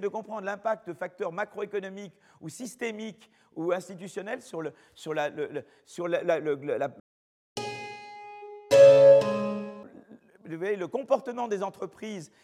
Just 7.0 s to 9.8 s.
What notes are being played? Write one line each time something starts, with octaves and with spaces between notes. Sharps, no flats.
G#4
C#3 A4 C#5 D#5 E5
G#3